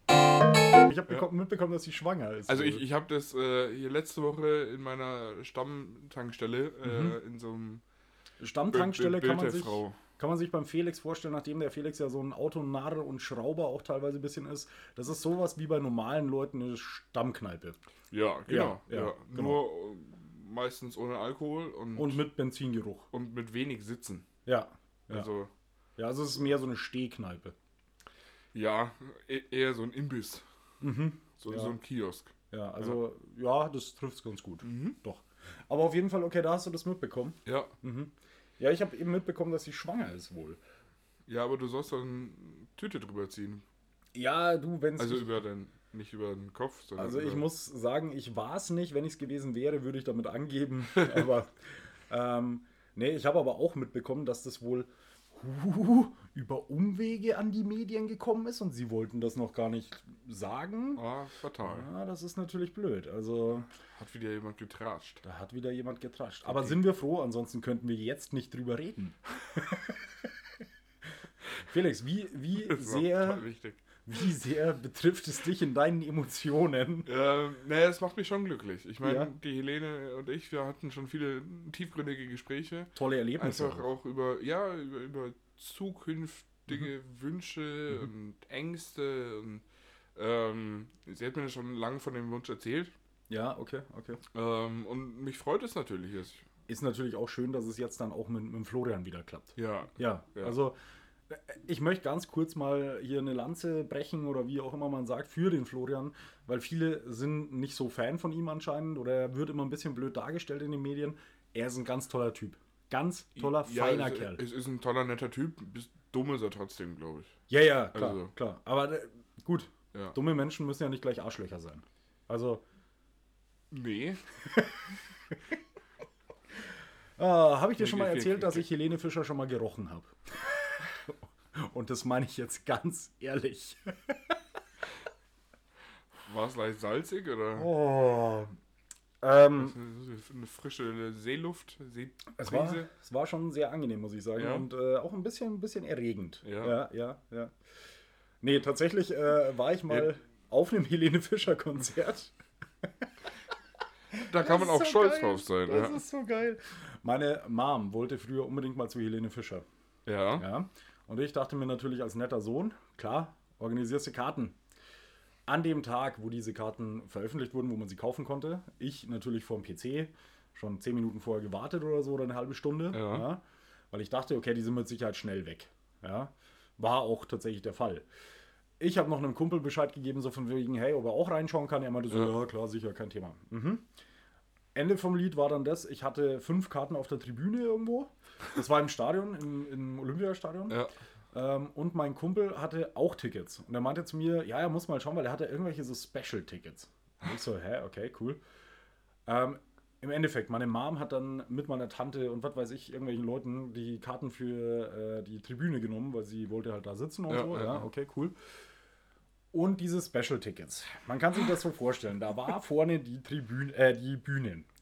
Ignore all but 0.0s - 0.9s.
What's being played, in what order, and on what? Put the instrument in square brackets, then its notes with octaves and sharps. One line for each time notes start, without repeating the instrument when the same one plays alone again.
[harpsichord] D3 C4 F4 [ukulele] G5
[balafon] D#3 A3 A#4 [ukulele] D#5
[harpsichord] A4 C#5 G#5
[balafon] C4 F4 B4 [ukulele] A#4 F#5